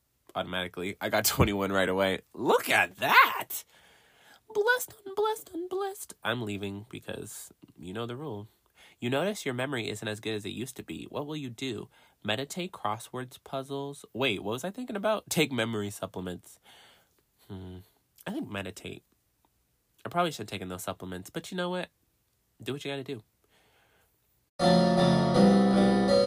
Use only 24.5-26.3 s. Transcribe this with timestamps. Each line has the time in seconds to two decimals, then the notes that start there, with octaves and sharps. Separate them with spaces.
24.60 F2 C#3 F#3 A3 C#4
24.97 F2 C#3 F#3 A3
25.34 C2 B2 G3 C4
25.71 C2 B2 G3
26.08 B2 C#4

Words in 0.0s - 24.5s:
automatically. I got 21 right away. Look at that! Blessed, unblessed, unblessed. I'm leaving because you know the rule. You notice your memory isn't as good as it used to be. What will you do? Meditate, crosswords, puzzles? Wait, what was I thinking about? Take memory supplements. Hmm. I think meditate. I probably should have taken those supplements, but you know what? Do what you gotta do.